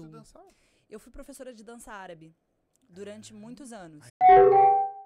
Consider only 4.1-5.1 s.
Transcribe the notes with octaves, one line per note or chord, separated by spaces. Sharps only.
F#5
G4
B4
G#4
G5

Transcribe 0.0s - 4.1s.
tu dançava? eu fui professora de dança árabe durante muitos anos.